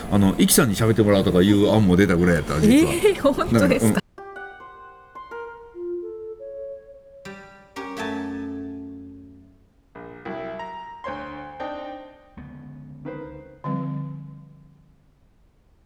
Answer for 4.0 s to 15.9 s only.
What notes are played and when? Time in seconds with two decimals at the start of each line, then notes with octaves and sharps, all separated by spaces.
4.18 G4
4.36 F#5
4.60 C5
5.15 C6
5.31 A#4
5.74 F4
6.02 A4
6.39 C#5
7.25 G3
7.76 C#4 G4 A#4
7.97 F#2 A3 G#5 A5
9.95 A#1
10.25 C2 F#3 E4
10.59 A#5
11.04 D2 C5 C#5 C6
11.60 C4 D4 D#4 G5
12.37 C#2 D3 B3
13.05 D#3 B4 C5
13.64 D3 F3 G3 C4 B4